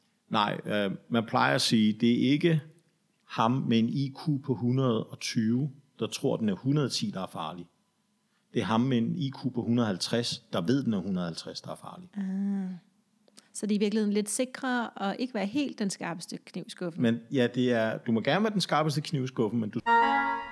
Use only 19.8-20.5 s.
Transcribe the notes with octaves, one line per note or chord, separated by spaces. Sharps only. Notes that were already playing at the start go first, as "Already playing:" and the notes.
A#3 A#5
C#4 B5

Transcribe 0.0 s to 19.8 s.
Nej, øh, man plejer at sige, det er ikke ham med en IQ på 120, der tror, den er 110, der er farlig. Det er ham med en IQ på 150, der ved, den er 150, der er farlig. Så det er i virkeligheden lidt sikre og ikke være helt den skarpeste kniv i skuffen. Men ja, det er, du må gerne være den skarpeste kniv i skuffen, men du